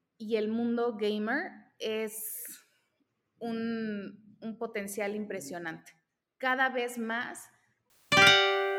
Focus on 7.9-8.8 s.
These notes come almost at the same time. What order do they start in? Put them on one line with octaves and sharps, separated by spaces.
D5 G4 F5 F#5